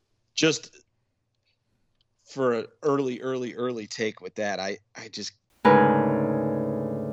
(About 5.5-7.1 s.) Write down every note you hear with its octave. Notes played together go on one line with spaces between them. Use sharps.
D2 G#2 C#3 A#4 B4 G#5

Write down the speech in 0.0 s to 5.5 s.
just for an early early early take with that i i just